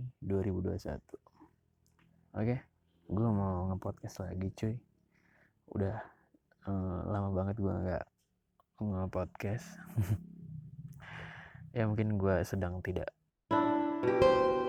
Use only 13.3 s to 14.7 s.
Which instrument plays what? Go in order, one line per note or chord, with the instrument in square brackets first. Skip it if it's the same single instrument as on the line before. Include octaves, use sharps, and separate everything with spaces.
[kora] D4 E4
B2 G4
[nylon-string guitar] C5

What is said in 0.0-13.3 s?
2021 oke okay, gue mau ngepodcast lagi cuy. Udah uh, lama banget gue nggak ngepodcast. Ya mungkin gue sedang tidak